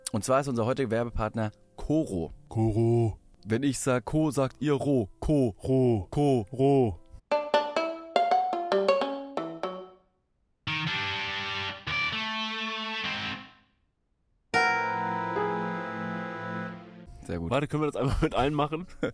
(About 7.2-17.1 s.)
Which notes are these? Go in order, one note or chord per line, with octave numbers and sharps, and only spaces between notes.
D4
D4
E4
F5
F#5
F4
G3
C#5
C#4
E3
F#3
D#3
G3 D4
D#2 D5
A3
G#2 C4
A2 F3 C4 E4 A#4 B4 F#5
G#4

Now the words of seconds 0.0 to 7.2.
Und zwar ist unser heutiger Werbepartner Coro. Koro, Wenn ich sag Co, sagt ihr Ro. Co. Ro, Co. Ro.